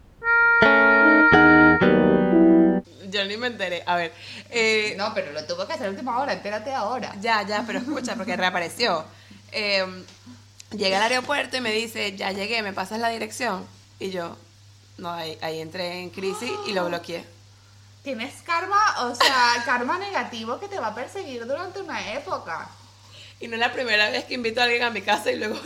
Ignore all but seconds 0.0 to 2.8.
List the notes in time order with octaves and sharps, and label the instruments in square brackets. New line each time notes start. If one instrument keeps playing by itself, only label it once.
[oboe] A#4
[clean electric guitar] A3 C#4
[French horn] D#4
[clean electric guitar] E2 G#4 F#5 [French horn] D#4
[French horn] D#2 [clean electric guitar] F#3 G3 B3
[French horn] E4